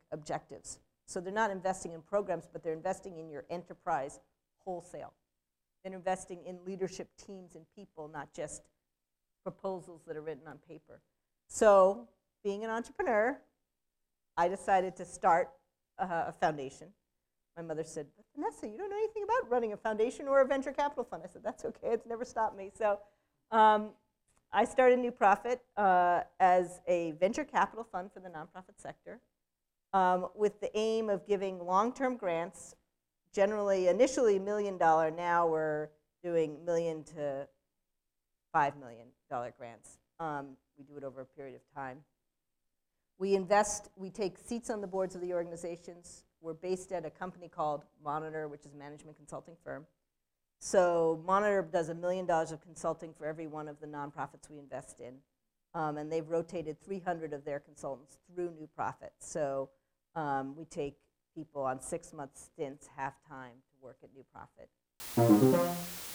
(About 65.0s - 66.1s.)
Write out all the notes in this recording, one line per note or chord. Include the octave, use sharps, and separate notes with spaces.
A#2
G#2
C3
F3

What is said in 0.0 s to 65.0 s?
objectives. So they're not investing in programs, but they're investing in your enterprise wholesale. They're investing in leadership teams and people, not just proposals that are written on paper. So, being an entrepreneur, I decided to start a, a foundation. My mother said, "But Vanessa, you don't know anything about running a foundation or a venture capital fund. I said, That's okay, it's never stopped me. So, um, I started New Profit uh, as a venture capital fund for the nonprofit sector um, with the aim of giving long term grants, generally, initially million dollar, now we're doing million to five million dollar grants. Um, we do it over a period of time. We invest, we take seats on the boards of the organizations. We're based at a company called Monitor, which is a management consulting firm. So Monitor does a million dollars of consulting for every one of the nonprofits we invest in. Um, and they've rotated 300 of their consultants through New Profit. So um, we take people on six month stints, half time, to work at New Profit.